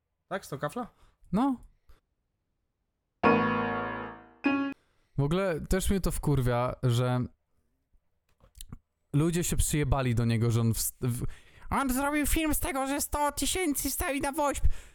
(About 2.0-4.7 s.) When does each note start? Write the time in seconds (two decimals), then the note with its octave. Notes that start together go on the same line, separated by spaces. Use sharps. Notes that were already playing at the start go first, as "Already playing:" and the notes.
3.23 A1 B3 A#4 C#6 D#7
4.44 C#4 D#7